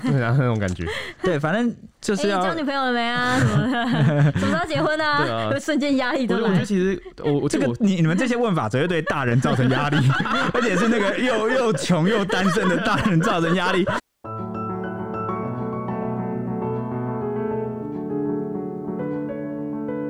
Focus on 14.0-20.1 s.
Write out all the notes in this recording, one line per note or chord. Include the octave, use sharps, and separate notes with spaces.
A2 E6
F#3 A3
A2 E6
F#3 A3
A2 F#6
F#3 A3
A2 E6
F#3 A3 C#6
B2
F#3 A3
B2 C#6
F#3 A3 A5
B2 E5
F#3 A3
B2
F#3 A3
B2 A4
A3
B2
A3
B2 G#4
A3
B2 A4
A3
D3
F#3 A3
D3 G#4
F#3 A3
D3
F#3 A3
D3
F#3 A3
D3 B4
A3
D3 C#5
A3
D3
A3
D3 B4